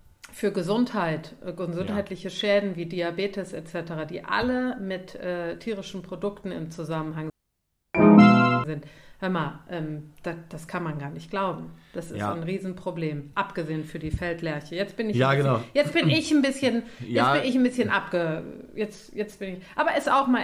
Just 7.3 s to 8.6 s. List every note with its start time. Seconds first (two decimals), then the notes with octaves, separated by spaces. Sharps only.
7.95 E3 F3 G#3 D#4 D7
8.17 B2 F5 C6 E6